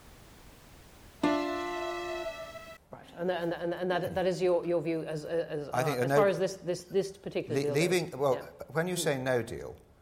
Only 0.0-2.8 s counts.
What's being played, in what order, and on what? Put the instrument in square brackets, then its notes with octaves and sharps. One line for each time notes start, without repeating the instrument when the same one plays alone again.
[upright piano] D4 [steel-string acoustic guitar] F4 [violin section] E5